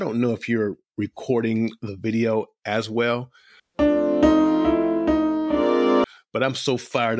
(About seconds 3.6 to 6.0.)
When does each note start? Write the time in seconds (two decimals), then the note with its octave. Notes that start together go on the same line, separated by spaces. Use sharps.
3.79 F3 A3 C4 D4 F4
4.23 D#4
4.65 E4
5.07 D#4
5.50 G#3 C4 D4 F4 A#4 D5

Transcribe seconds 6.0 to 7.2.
but I'm so fired